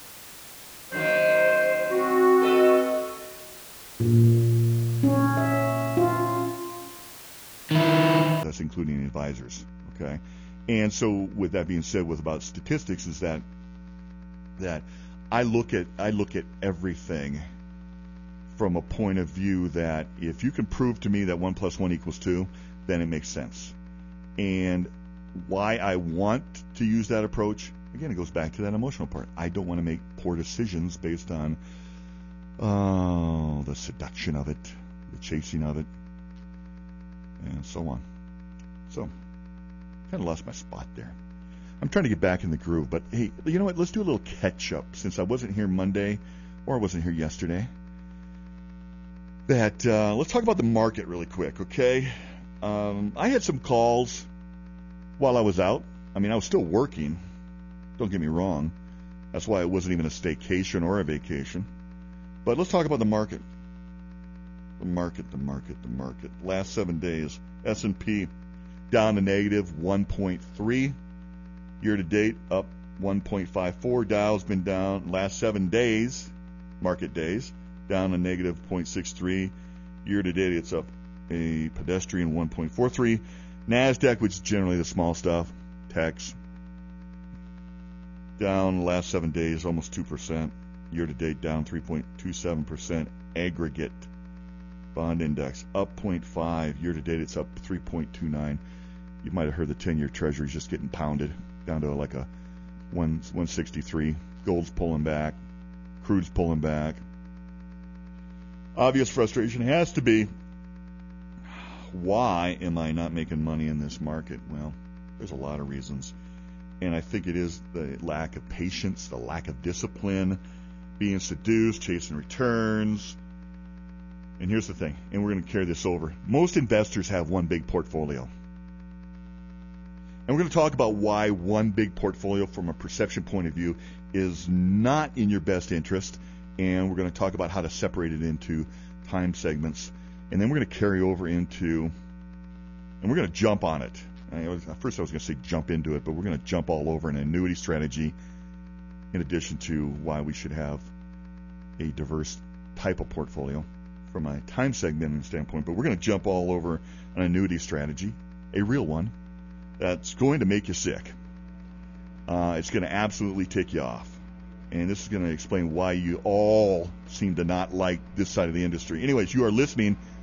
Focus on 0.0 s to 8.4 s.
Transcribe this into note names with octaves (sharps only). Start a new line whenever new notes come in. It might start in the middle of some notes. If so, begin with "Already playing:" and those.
F#2 D#3 A#3 C5
C4 F#4
A4 B4 D#5
A#2
C#4
E5
F4
D#3 E4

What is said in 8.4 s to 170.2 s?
That's including advisors. Okay, and so with that being said, with about statistics, is that that I look at I look at everything from a point of view that if you can prove to me that one plus one equals two, then it makes sense. And why I want to use that approach, again, it goes back to that emotional part. I don't want to make poor decisions based on oh, the seduction of it, the chasing of it, and so on. So, kind of lost my spot there. I'm trying to get back in the groove, but hey, you know what? Let's do a little catch up since I wasn't here Monday or I wasn't here yesterday. That uh, let's talk about the market really quick, okay? Um, I had some calls while I was out. I mean, I was still working. Don't get me wrong. That's why it wasn't even a staycation or a vacation. But let's talk about the market. The market, the market, the market. Last seven days, S&P down to negative 1.3. Year to date, up 1.54. Dow's been down last seven days, market days, down to negative 0.63. Year to date, it's up a pedestrian 1.43. NASDAQ, which is generally the small stuff, techs, down last seven days, almost 2%. Year to date, down 3.27%. Aggregate bond index up 0.5. Year to date, it's up 3.29. You might have heard the 10 year treasury is just getting pounded down to like a 1, 163. Gold's pulling back. Crude's pulling back. Obvious frustration has to be why am I not making money in this market? Well, there's a lot of reasons. And I think it is the lack of patience, the lack of discipline, being seduced, chasing returns. And here's the thing, and we're going to carry this over. Most investors have one big portfolio. And we're going to talk about why one big portfolio from a perception point of view is not in your best interest. And we're going to talk about how to separate it into time segments and then we're going to carry over into, and we're going to jump on it. I was, at first, I was going to say jump into it, but we're going to jump all over an annuity strategy. In addition to why we should have a diverse type of portfolio from a time segment standpoint, but we're going to jump all over an annuity strategy, a real one that's going to make you sick. Uh, it's going to absolutely tick you off. And this is going to explain why you all seem to not like this side of the industry. Anyways, you are listening